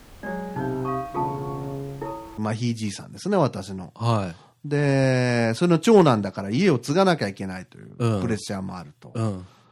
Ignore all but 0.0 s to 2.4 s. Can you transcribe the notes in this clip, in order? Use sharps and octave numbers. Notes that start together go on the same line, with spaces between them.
F#3 G#3 D5
B1 C3 D#4 G6
F5 C#6 D#6
E1 A1 C#3 F4 A4 A5 C#6
E4 A4 C#5 D#6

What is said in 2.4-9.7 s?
まあ、ひいじいさんですね、私の。はで、その長男だから家を継がなきゃいけないといううんプレッシャーもあると。い。うん。